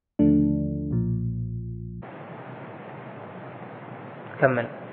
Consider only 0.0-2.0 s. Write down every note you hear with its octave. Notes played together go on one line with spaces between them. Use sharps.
D#2 D3 F3 A3 D4
B1 A#2 F3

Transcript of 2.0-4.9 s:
كمل.